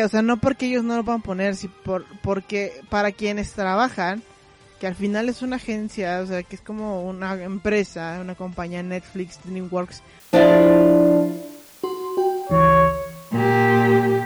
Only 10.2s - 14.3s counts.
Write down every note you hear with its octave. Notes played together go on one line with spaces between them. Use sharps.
F3 D4 E4 F4 G#4 D5
F#4 C6
F#4 G5
G1 C#2 E3 C#5
A#2 G4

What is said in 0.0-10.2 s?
O sea, no porque ellos no lo van a poner, si por, porque para quienes trabajan, que al final es una agencia, o sea, que es como una empresa, una compañía Netflix, DreamWorks,